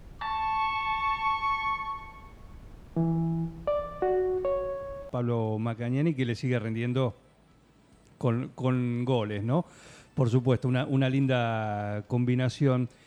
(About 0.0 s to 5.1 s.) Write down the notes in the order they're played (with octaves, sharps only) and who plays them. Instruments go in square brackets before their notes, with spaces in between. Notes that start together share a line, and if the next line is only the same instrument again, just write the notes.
[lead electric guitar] A5 [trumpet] C#6
[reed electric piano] E3
D5
F#4
C#5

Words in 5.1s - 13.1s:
Pablo Macañani, que le sigue rindiendo con, con goles, ¿no? Por supuesto, una, una linda combinación.